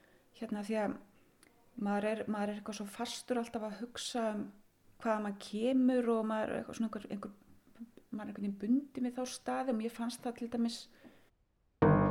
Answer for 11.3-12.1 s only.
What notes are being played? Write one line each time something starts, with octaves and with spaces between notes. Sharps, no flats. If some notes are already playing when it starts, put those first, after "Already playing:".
G1 D#3